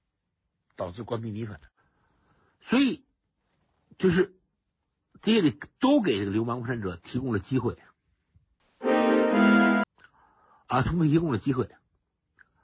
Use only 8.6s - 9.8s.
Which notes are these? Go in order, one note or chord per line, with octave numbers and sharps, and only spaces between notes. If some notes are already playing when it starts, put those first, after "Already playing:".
A#3 C4 D#4 G4 A4
G#3 B3 E4 F5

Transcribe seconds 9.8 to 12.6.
啊，充分提供了机会。